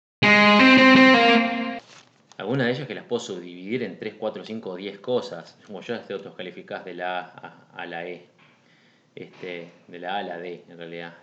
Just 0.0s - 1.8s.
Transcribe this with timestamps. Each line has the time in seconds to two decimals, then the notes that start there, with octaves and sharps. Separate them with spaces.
0.23 G#3
0.59 C4
0.78 C4
0.96 C4
1.14 A#3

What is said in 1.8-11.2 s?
Algunas de ellas que las puedo subdividir en 3, 4, 5 o 10 cosas, como yo las tengo calificadas de la A a, la E. Este, de la A a la D, en realidad.